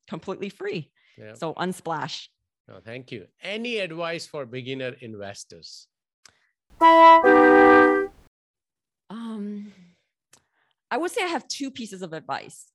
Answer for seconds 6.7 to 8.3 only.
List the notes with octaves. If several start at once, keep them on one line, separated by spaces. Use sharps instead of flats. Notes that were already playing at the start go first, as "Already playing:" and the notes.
E4 E5 B5
B3 D#4 G4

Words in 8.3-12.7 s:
Um, I would say I have two pieces of advice.